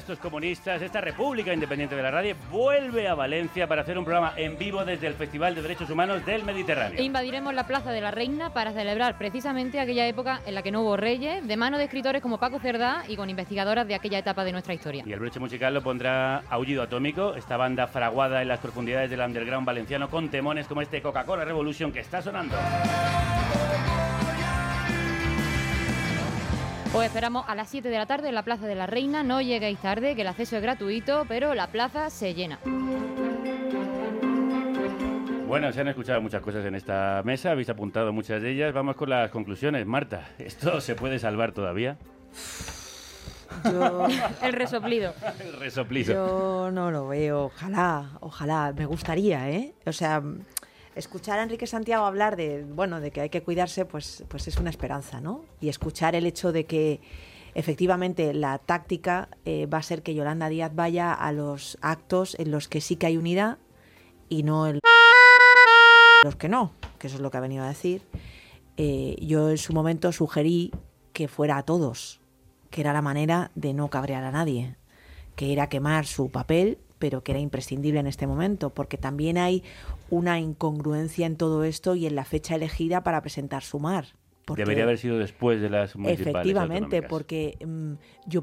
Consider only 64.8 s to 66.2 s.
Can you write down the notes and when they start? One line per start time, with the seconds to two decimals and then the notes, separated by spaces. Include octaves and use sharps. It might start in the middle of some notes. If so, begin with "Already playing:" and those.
64.85 A#4
65.12 B4
65.39 B4
65.55 B4
65.66 A#4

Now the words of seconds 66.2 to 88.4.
los que no, que eso es lo que ha venido a decir. Eh, yo en su momento sugerí que fuera a todos, que era la manera de no cabrear a nadie, que era quemar su papel, pero que era imprescindible en este momento, porque también hay una incongruencia en todo esto y en la fecha elegida para presentar Sumar. Porque- Debería haber sido después de las municipales. Efectivamente, porque mm, yo